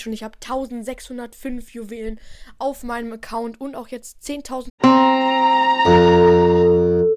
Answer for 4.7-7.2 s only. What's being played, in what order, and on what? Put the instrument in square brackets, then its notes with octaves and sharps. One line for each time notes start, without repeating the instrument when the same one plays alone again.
[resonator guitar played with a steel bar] C4 [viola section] A#5
[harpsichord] F2 [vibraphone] A4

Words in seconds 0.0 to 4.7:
schon, ich habe 1605 Juwelen auf meinem Account und auch jetzt 10.000